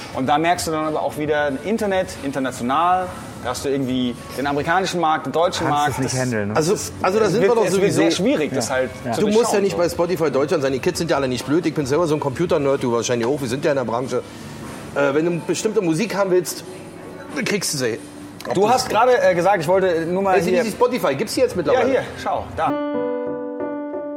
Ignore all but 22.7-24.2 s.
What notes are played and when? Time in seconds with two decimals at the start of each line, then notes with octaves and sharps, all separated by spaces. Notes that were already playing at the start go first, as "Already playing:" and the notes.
Already playing: D4
22.94 B3
23.27 D4
23.60 D4
23.93 D4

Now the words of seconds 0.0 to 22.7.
Und da merkst du dann aber auch wieder Internet, international. Da hast du irgendwie den amerikanischen Markt, den deutschen Kannst Markt. es nicht Das- handeln. Ne? Also, also da sind wird, wir doch sowieso... sehr schwierig, das halt zu Du musst ja nicht so. bei Spotify Deutschland sein. Die Kids sind ja alle nicht blöd. Ich bin selber so ein Computer-Nerd, du wahrscheinlich auch. Wir sind ja in der Branche. Äh, wenn du bestimmte Musik haben willst, dann kriegst du sie. Du hast gerade äh, gesagt, ich wollte nur mal hier... ACDC Spotify, gibt's die jetzt Ja, mittlerweile? hier, schau, da.